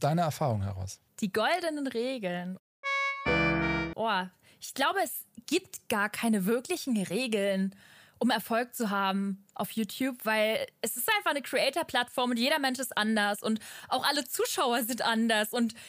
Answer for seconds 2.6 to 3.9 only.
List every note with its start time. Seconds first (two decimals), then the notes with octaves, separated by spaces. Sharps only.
2.84 C#5
3.26 C#2 E3 D5
3.61 A#4